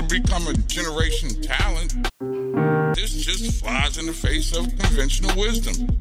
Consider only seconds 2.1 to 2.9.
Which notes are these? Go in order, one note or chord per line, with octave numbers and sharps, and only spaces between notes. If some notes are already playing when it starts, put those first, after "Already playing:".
C3
D#3 A#3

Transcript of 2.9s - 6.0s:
this just flies in the face of conventional wisdom.